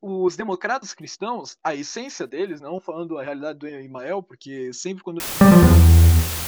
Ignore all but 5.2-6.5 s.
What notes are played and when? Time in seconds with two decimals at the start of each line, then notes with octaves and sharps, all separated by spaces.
5.41 G3
5.52 F3
5.62 E2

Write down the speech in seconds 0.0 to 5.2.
os democratas cristãos, a essência deles, não falando a realidade do Imael, porque sempre quando